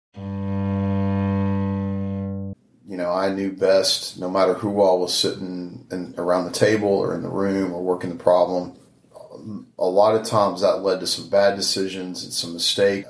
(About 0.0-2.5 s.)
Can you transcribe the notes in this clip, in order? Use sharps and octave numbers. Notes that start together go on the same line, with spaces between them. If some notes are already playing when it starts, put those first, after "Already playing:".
G2